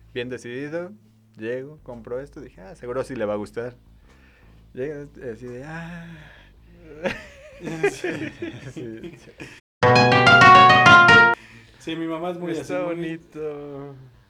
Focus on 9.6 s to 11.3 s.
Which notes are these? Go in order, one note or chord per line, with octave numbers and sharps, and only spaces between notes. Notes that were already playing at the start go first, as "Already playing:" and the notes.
B2
G#5
G4
F5
F#4
C#5
D#5
F4
A#4